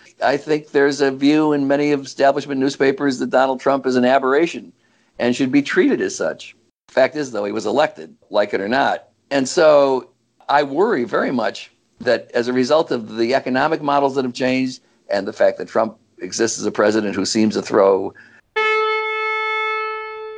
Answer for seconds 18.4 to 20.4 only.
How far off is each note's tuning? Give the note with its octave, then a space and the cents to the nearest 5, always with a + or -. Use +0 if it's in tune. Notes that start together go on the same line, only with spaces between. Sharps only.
A4 -20